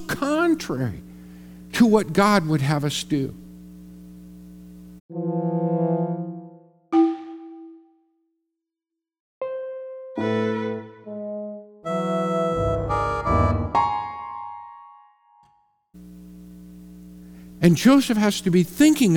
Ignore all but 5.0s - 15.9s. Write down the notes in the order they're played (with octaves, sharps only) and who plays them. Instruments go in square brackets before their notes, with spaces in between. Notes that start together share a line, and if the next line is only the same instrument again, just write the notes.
[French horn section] E3 F3
[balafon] E4 G5
[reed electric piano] C5
[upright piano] A2 [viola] A4 B4
[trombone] G#3
[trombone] E3 [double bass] F#3 [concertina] E5
[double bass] G#1 C#2
[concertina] G#4 A#4 D5
[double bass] G1 D#2 [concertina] E4 D5
[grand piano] G#5 A#5 C6 C#6